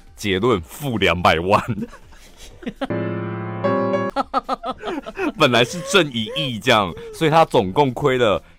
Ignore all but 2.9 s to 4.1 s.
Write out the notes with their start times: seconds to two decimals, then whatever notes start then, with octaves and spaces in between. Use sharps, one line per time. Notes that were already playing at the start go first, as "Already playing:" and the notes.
Already playing: A2 F3 G#3 C4 D5
3.64 A#2 G3 C4 C#5
3.93 C#5